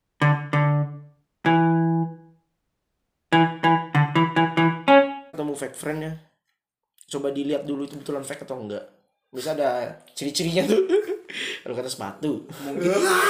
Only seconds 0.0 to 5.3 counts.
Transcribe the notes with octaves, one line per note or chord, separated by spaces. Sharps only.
D3
D3
E3
E3
E3
D3
E3
E3
E3
C#4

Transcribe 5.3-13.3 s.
ketemu fake friend ya coba dilihat dulu itu betulan fake atau enggak. Bisa ada ciri-cirinya tuh. Kalau kata sepatu. Mungkin